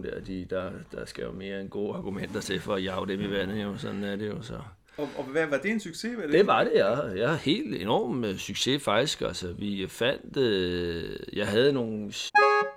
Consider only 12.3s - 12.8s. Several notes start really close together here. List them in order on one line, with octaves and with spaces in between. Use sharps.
G#5 G#4 C#5